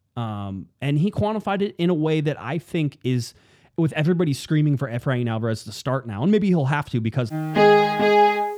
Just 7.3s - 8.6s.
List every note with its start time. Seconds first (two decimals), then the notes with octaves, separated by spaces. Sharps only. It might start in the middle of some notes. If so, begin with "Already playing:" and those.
Already playing: D#3
7.56 G#3 G#4
7.99 G#3 G#4